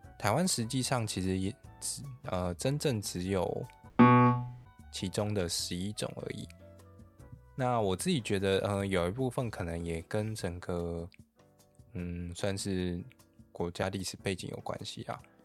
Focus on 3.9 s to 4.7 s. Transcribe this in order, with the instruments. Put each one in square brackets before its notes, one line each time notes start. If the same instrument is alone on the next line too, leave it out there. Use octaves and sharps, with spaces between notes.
[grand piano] B2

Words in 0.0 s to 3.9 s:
台湾实际上其实也只呃真正只有